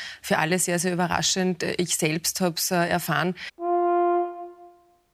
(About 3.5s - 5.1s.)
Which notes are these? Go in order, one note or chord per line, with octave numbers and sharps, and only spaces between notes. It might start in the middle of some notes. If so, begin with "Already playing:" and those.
F4